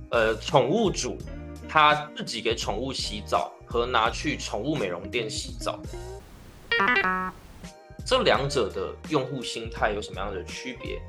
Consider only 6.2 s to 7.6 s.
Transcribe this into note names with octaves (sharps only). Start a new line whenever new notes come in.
A#4
G3
B3
G4
F#3